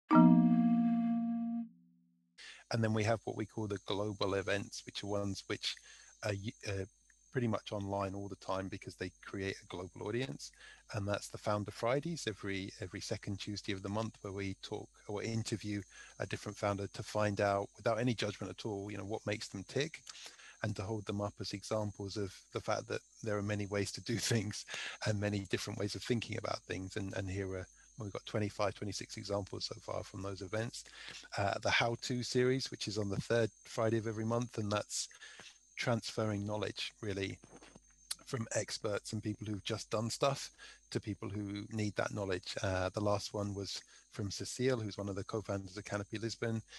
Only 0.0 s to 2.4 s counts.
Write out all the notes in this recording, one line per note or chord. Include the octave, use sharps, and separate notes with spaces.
F3 A#3 B3 D#4